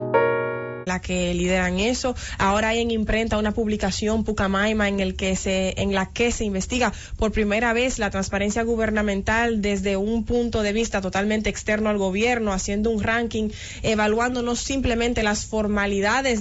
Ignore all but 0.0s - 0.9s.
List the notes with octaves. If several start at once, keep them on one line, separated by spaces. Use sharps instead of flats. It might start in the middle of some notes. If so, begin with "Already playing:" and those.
Already playing: B2 G#3 D#4
A#4 C#5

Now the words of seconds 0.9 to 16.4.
la que lideran eso. Ahora hay en imprenta una publicación Pucamaima en el que se, en la que se investiga por primera vez la transparencia gubernamental desde un punto de vista totalmente externo al gobierno, haciendo un ranking, evaluando no simplemente las formalidades